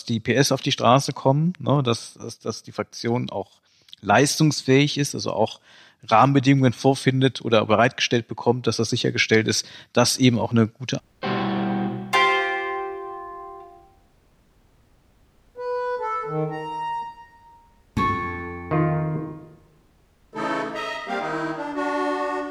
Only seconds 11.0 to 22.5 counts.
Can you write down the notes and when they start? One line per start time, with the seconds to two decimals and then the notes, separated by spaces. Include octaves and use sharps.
11.23 B2 G3 E4 F#4 G4 C5
12.13 F4 G4 C5
15.58 B4
15.99 A4
16.26 D#3
16.51 A#5
17.97 F2 A4 C#6
18.71 D#3 F4
20.34 C#3 E3 A3 D#4 E4 A4
20.75 D#5 E5 A#5
21.08 G3 A#3 C4 G4 F5
21.20 D#3 D#4 E4
21.56 D4
21.75 D4 F#4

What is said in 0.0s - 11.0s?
die PS auf die Straße kommen, ne, dass, dass, dass die Fraktion auch leistungsfähig ist, also auch Rahmenbedingungen vorfindet oder bereitgestellt bekommt, dass das sichergestellt ist, dass eben auch eine gute